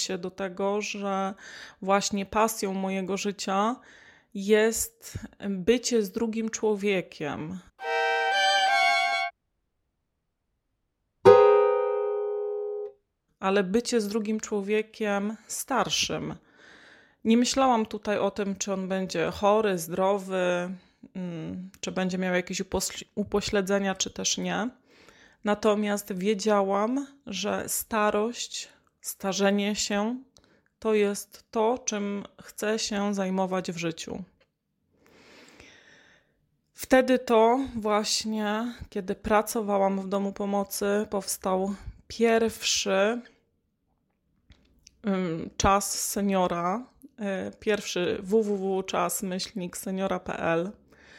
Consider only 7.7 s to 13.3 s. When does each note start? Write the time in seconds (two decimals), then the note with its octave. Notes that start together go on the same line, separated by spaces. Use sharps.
7.84 A#4 E5 G5
8.34 D5 G6
8.69 F5 C#6
11.25 G#4 B4 C5 G5 A#5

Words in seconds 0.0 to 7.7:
się do tego, że właśnie pasją mojego życia jest bycie z drugim człowiekiem,